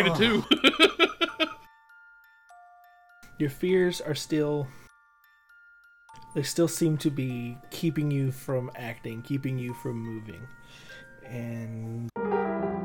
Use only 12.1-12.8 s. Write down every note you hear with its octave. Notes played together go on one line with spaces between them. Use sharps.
G3 A#4
G#4
G4 A#4
E4
F2 G4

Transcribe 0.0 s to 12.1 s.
and a two. Your fears are still. They still seem to be keeping you from acting, keeping you from moving. And